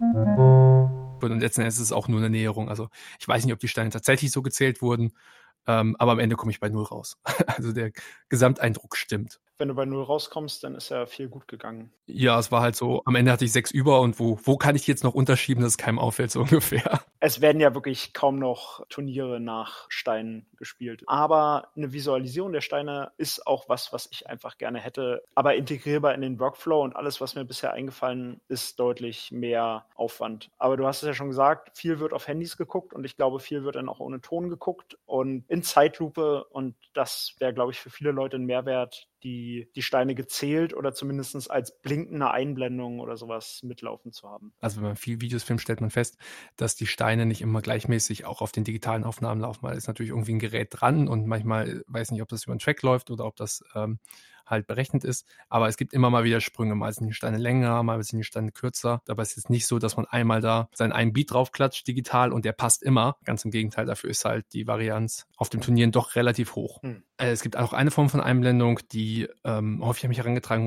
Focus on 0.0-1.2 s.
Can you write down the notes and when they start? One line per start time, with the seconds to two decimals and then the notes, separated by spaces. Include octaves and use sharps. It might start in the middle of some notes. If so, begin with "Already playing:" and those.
0.01 A#3
0.13 A2
0.25 G#3
0.37 C3